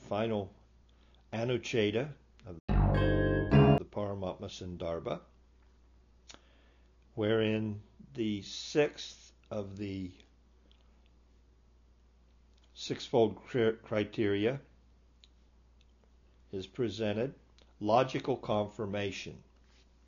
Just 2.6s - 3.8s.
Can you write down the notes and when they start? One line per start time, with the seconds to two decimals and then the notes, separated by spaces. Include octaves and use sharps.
2.69 G1 D#2 G#2
2.94 D#4 C5 G#6
3.51 D2 C#3 G#3 C#4 E4 B4 F5